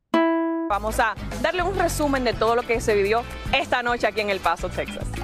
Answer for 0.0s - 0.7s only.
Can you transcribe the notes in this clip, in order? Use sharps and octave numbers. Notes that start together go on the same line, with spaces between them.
E4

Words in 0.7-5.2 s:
Vamos a darle un resumen de todo lo que se vivió esta noche aquí en El Paso, Texas.